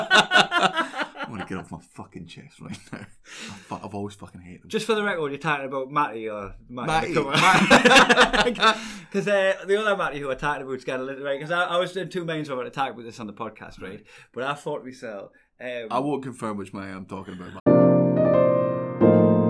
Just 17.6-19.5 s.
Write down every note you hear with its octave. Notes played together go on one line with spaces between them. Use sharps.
C3 F3 A#3 D4 D5
D#5
D5
C5
A2 F3 A#3 D#4 C5